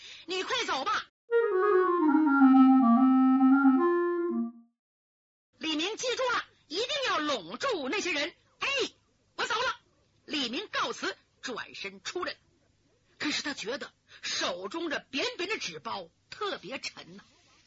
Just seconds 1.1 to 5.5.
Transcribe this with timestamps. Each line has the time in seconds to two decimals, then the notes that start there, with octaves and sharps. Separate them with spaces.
1.31 A#4
1.42 G#4
1.52 F#4
1.62 G#4
1.72 F#4
1.85 F4
2.00 D#4
2.08 C#4
2.13 D#4
2.27 C#4
2.40 C4
2.54 C4
2.68 C4
2.81 A#3
2.96 C4
3.37 C4
3.51 C#4
3.64 C4
3.77 F4
4.19 F4
4.30 A#3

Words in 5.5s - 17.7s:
李明记住了，一定要拢住那些人。哎，我走了。”李明告辞，转身出来。可是他觉得手中这扁扁的纸包特别沉呐。